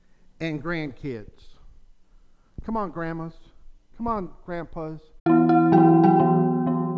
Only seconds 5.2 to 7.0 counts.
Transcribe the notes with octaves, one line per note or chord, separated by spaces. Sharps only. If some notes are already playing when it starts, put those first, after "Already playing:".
E3 B3 E4
E4
E3 F#3 F#4
B3
F#3 F#4
E3 B3
E3 B3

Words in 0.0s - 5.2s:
and grandkids. Come on, grandmas. Come on, grandpas.